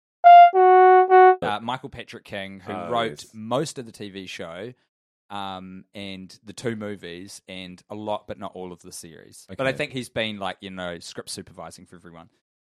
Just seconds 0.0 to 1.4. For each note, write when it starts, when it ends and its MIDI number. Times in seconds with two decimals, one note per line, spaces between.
0.25 0.46 77
0.55 1.02 66
1.10 1.30 66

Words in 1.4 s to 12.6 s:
uh, Michael Patrick King, who Oh, wrote yes. most of the TV show. Um, and the two movies, and a lot, but not all of the series. But I think he's been like you know script supervising for everyone.